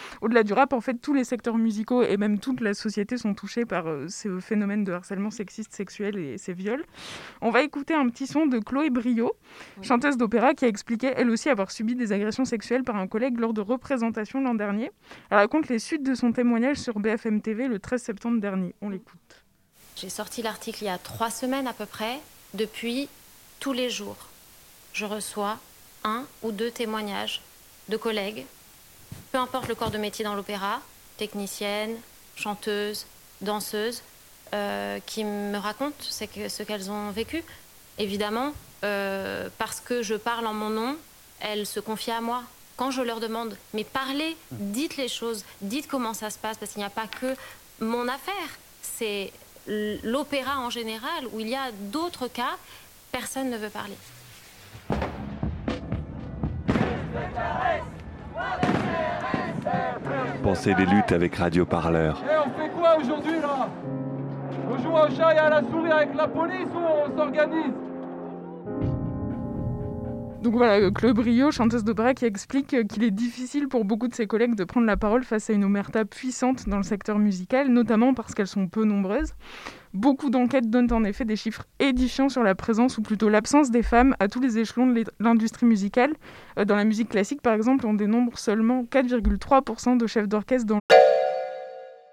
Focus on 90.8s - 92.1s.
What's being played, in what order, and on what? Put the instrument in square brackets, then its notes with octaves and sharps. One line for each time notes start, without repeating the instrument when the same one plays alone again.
[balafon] A#4 C5 D5 E5 F#5